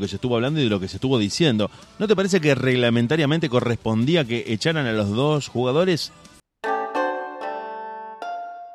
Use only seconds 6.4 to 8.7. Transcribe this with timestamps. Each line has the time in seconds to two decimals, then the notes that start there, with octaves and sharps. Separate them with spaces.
6.64 A3 C#4 G4
6.95 D4 F#4 C5
7.41 G3 A3
8.22 F5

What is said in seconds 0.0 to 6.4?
que se estuvo hablando y de lo que se estuvo diciendo. ¿No te parece que reglamentariamente correspondía que echaran a los dos jugadores?